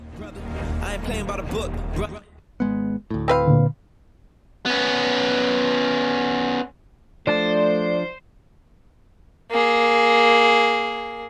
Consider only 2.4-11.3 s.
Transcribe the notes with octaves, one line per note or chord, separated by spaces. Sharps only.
G#1 G#3 B3
D2 A2
C4 B4 F5
A#2 D3
B3 C#4
F3 A3 D4 C5 D5 A5
A#3 G#4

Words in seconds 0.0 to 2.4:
I ain't playing by the book, brother.